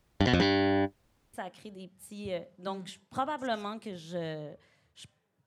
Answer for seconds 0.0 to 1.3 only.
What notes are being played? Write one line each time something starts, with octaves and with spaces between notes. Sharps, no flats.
G2
B2
F2
G2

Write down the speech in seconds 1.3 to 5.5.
ça crée des petits. euh, donc, je- probablement que je, je-